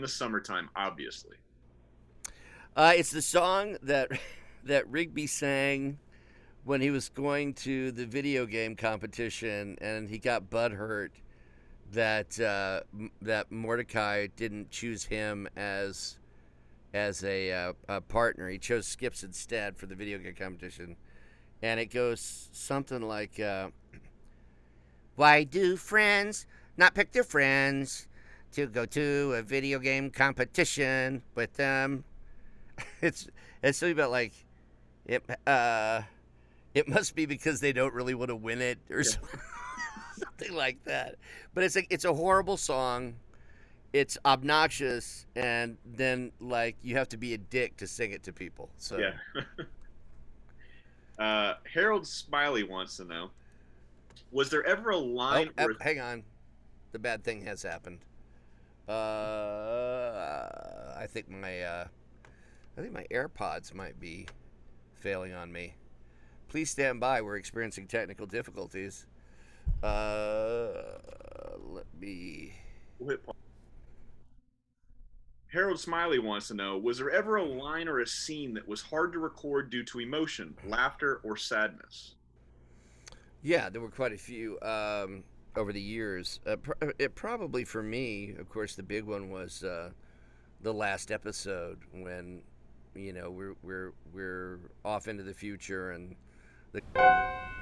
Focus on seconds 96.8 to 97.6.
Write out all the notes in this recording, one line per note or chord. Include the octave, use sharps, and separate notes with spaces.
C5 F#5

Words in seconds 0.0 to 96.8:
the Summertime, obviously. Uh, it's the song that that Rigby sang when he was going to the video game competition, and he got butthurt that uh, that Mordecai didn't choose him as as a, uh, a partner. He chose Skips instead for the video game competition, and it goes something like, uh, "Why do friends not pick their friends to go to a video game competition with them?" it's it's something about like it uh it must be because they don't really want to win it or something, something like that but it's like it's a horrible song it's obnoxious and then like you have to be a dick to sing it to people so Yeah. uh, Harold Smiley wants to know Was there ever a oh, line uh, where. hang on the bad thing has happened uh i think my uh i think my airpods might be failing on me please stand by we're experiencing technical difficulties uh let me Wait, Paul. Harold Smiley wants to know Was there ever a line or a scene that was hard to record due to emotion, laughter, or sadness? Yeah, there were quite a few um, over the years. Uh, pr- it probably for me, of course, the big one was uh, the last episode when you know we're we're we're off into the future and the